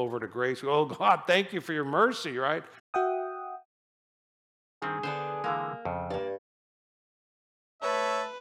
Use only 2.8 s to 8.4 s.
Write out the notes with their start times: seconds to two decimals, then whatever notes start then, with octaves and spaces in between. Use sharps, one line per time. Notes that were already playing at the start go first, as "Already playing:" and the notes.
2.94 F#4 E5 F#5 G5 D#6
4.82 G2 D#3 C4 G#4
5.03 D3 B3 D4 C5
5.44 D3 E3 G#3 A#3
5.85 F2 C#3
6.10 G2 A#3 D5
7.82 A3 B4 C#5 E5 A5